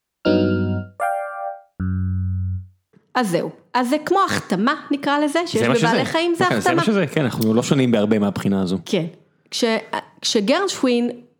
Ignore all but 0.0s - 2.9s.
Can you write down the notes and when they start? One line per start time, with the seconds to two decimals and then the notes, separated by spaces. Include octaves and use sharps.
0.25 G2 F#3 B3 D#4 F6
1.00 D5 F5 G5
1.80 F#2